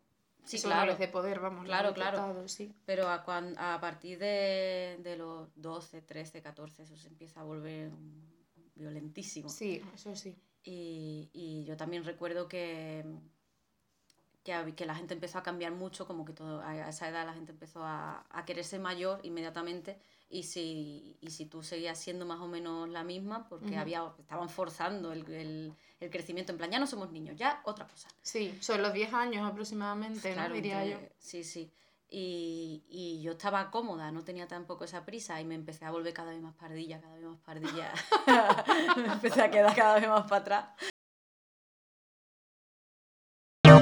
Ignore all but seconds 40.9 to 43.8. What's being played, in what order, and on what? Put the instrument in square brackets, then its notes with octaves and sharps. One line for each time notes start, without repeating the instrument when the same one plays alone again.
[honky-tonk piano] C3 D5 [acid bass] D#3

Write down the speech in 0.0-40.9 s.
Sí, claro. de poder, vamos. Claro, claro. Sí. Pero a, a partir de, de, los 12, 13, 14, eso se empieza a volver violentísimo. Sí, eso sí. Y, y yo también recuerdo que, que, que, la gente empezó a cambiar mucho, como que todo, a esa edad la gente empezó a, a quererse mayor inmediatamente y si, y si tú seguías siendo más o menos la misma, porque había, estaban forzando el, el, el, crecimiento, en plan, ya no somos niños, ya otra cosa. Sí, son los 10 años aproximadamente, ¿no? diría yo. Sí, sí. Y, y, yo estaba cómoda, no tenía tampoco esa prisa y me empecé a volver cada vez más pardilla, cada vez más pardilla. me empecé a quedar cada vez más para atrás.